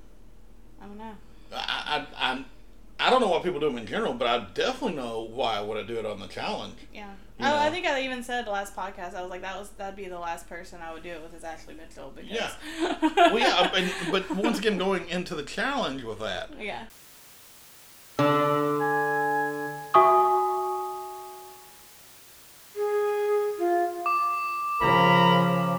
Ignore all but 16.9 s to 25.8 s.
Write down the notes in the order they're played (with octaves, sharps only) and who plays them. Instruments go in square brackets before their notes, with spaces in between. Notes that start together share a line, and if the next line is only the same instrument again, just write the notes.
[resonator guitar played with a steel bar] D3 [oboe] E6
[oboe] G#5
[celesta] F#4 E5 G#5 C#6 D#6
[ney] G#4
F4
[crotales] D6
[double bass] C#3 F3 [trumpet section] A#4 A#5 B5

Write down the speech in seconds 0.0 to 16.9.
I don't know. I I I, I don't know why people do them in general, but I definitely know why I would do it on the challenge. Yeah. You Oh, I think I even said the last podcast. I was like, that was that'd be the last person I would do it with is Ashley Mitchell because. Yeah. Well, yeah, and, but once again, going into the challenge with that, yeah.